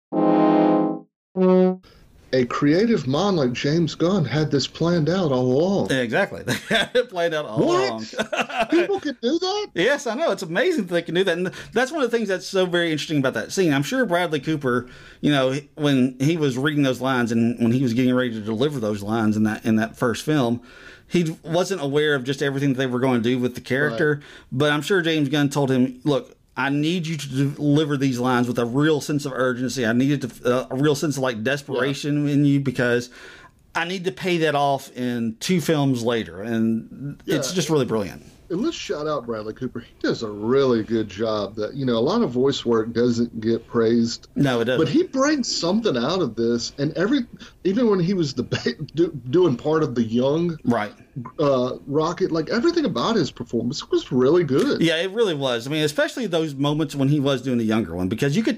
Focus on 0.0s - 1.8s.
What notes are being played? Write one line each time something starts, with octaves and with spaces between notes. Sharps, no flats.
E3 F3 G#3 C4 D#4
F#3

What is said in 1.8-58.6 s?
a creative mind like James Gunn had this planned out all along. Exactly. They had it played out all along. People could do that? Yes, I know. It's amazing that they can do that. And that's one of the things that's so very interesting about that scene. I'm sure Bradley Cooper, you know, when he was reading those lines and when he was getting ready to deliver those lines in that in that first film, he wasn't aware of just everything that they were going to do with the character. But I'm sure James Gunn told him, "Look, I need you to deliver these lines with a real sense of urgency. I needed to, uh, a real sense of like desperation in you because I need to pay that off in two films later." And it's just really brilliant. And let's shout out Bradley Cooper. He does a really good job. That you know, a lot of voice work doesn't get praised, No, it doesn't. but he brings something out of this. And every, even when he was the do, doing part of the young right. uh, Rocket, like everything about his performance was really good. Yeah, it really was. I mean, especially those moments when he was doing the younger one, because you could